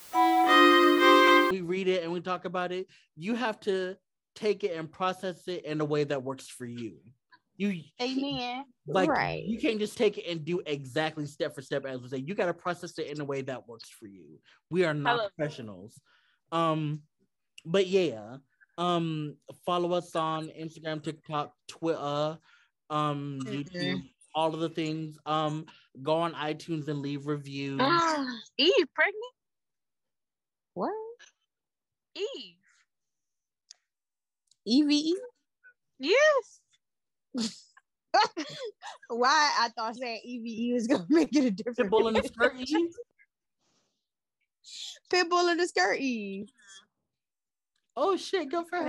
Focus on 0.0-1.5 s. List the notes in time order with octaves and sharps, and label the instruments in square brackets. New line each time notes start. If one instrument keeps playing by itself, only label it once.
[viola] E4 [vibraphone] F#5 B5
[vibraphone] D4 F4 D#6 [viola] C5 D#5
[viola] G4 C5